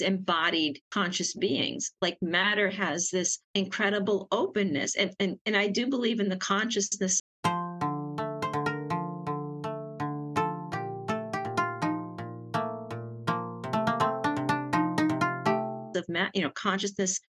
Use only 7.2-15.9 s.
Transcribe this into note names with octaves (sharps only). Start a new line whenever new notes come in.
F3 C5
D3
A3
C5
D3
A#4
F3
D3
A3
D3
F3 A4
A#2 G4
A3 A4
G4
A#2
F4
F3 D#4
A#2
A3 A#3
A#2
F3 A#3
C3
A3
A#3
A3 C4
D4
C3
D4
F3 D#4
D#4
C3
F4
A3 G4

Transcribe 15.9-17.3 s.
of ma- you know consciousness